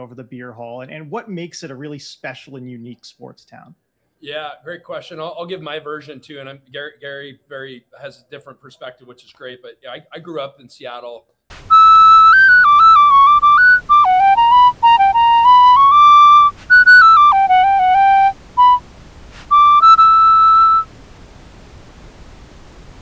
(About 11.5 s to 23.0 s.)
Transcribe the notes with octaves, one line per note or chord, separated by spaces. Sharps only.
E6
G6
F#6
D6
E6
D6
C#6
D6
D6
F#6
D6
F#5
G5
A#5
B5
A#5
G5
A#5
B5
C#6
D6
F#6
F#6
E6
D6
G5
F#5
G5
F#5
G5
B5
D6
E6
E6